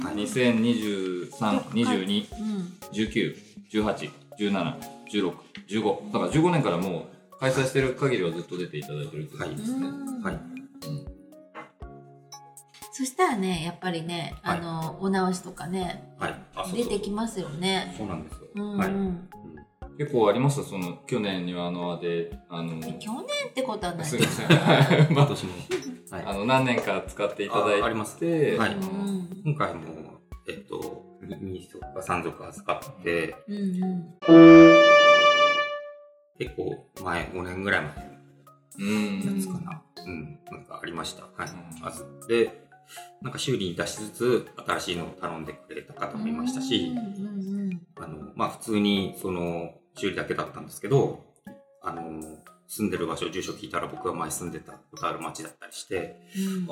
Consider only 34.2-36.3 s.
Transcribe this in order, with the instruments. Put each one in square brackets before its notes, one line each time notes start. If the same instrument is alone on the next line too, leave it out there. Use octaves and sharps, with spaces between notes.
[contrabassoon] E3 [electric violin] D5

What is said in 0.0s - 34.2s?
はい。2023、22、19、18、17、16、15。だから15年からもう開催してる限りはずっと出ていただいてるってことですね。うん。はい。そしたらね、やっぱりね、はいあの、お直しとかね、はい。あ、そう出そうてきますよね。そうなんですよ。うんうん。はい。うん結構あります？その、去年にはあの輪で、あの、去年ってことはないすいません。はいま今年も。はい。あ、あの、何年か使っていただいて、あありますはいうんうん。今回も、えっと、2足か3足預かって、うんうん。